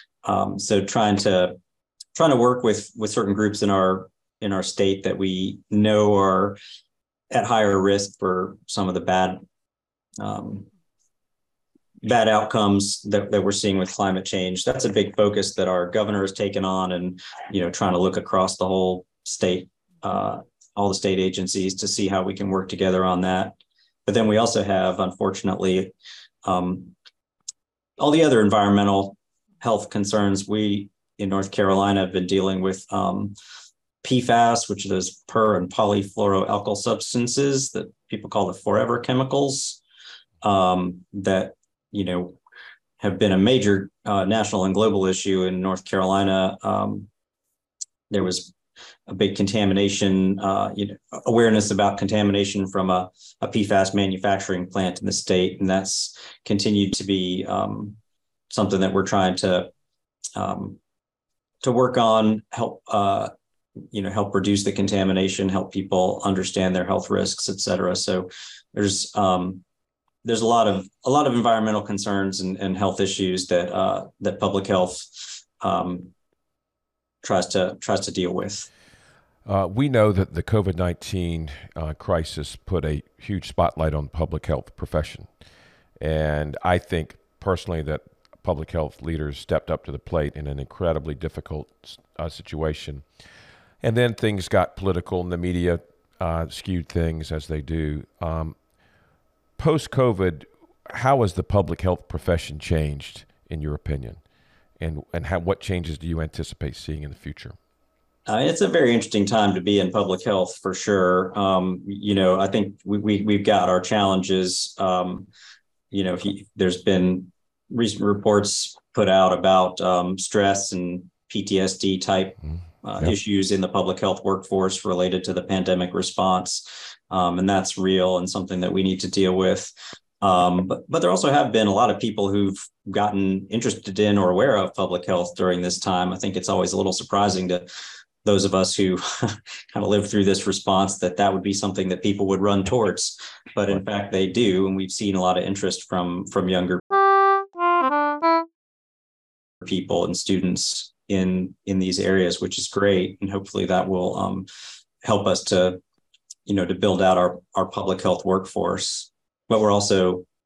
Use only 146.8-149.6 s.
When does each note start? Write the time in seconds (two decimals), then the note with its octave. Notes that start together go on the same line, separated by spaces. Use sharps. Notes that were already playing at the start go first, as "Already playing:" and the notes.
146.92 G4
147.57 F4
147.82 C4
147.91 D4
148.23 E4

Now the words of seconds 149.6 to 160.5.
people and students in in these areas which is great. And hopefully that will um, help us to you know to build out our our public health workforce. But we're also